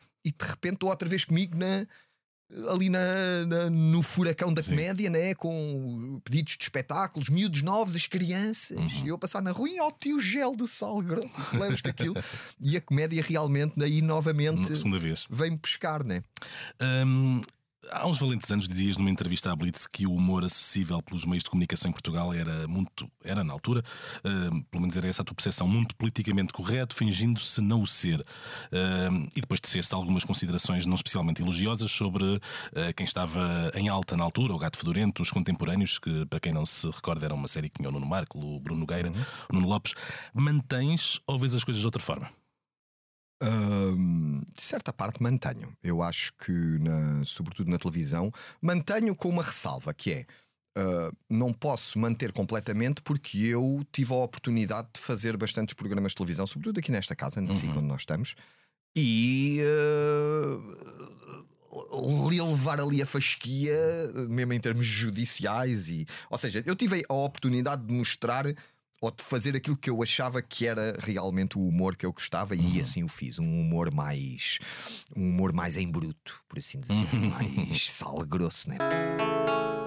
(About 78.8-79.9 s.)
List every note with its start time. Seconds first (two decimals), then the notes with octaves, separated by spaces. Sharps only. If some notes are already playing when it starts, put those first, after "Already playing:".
Already playing: C#3 E4
78.91 E3
79.19 A3
79.47 C#4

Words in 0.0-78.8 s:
E de repente estou outra vez comigo na, ali na, na- no furacão da comédia, né? com pedidos de espetáculos, miúdos novos, as crianças, e eu a passar na rua e ao tio gel do sal grosso, lembras que aquilo? E a comédia realmente, daí novamente, vem-me pescar, né? Hum, há uns valentes anos dizias numa entrevista à Blitz que o humor acessível pelos meios de comunicação em Portugal era muito, era na altura, hum, pelo menos era essa a tua percepção, muito politicamente correto, fingindo-se não o ser. Hum, e depois teceste algumas considerações não especialmente elogiosas sobre eh, quem estava em alta na altura, o Gato Fedorento, os contemporâneos, que para quem não se recorda era uma série que tinha o Nuno Marco, o Bruno Nogueira, o Nuno Lopes. Mantens ou vês as coisas de outra forma? Hum, de certa parte mantenho. Eu acho que, na- sobretudo na televisão, mantenho com uma ressalva que é. uh, não posso manter completamente porque eu tive a oportunidade de fazer bastantes programas de televisão, sobretudo aqui nesta casa, na SIC, onde nós estamos, e uh, levar ali a fasquia, mesmo em termos judiciais, e, ou seja, eu tive a oportunidade de mostrar ou de fazer aquilo que eu achava que era realmente o humor que eu gostava e assim o fiz, um humor mais um humor mais em bruto, por assim dizer, mais sal grosso, né?